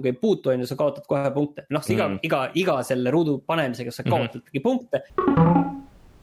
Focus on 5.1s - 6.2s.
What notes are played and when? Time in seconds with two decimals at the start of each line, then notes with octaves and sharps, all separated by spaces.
5.18 F#4
5.28 C#4
5.37 E3
5.46 F3
5.55 C#4